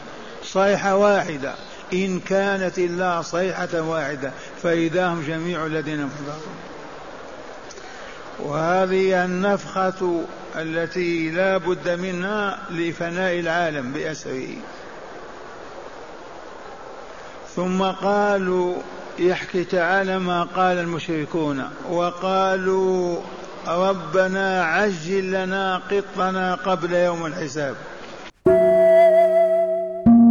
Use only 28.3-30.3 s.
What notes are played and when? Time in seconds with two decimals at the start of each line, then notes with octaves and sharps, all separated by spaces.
28.46 F#4 E5
30.06 A#3